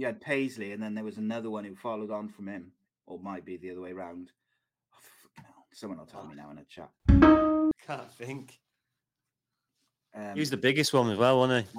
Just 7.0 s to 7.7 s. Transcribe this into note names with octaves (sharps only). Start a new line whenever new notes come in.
C#4
D#4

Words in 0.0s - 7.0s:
Had Paisley, and then there was another one who followed on from him, or might be the other way around. Oh, fucking hell. Someone will tell me now in a chat.